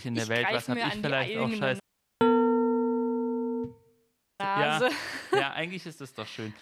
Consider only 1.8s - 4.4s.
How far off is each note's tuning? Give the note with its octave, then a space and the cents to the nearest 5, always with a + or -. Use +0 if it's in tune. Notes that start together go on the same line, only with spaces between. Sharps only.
B3 +0 A#4 -40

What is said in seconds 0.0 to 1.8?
in der ich Welt, was habe ich vielleicht auch scheiße.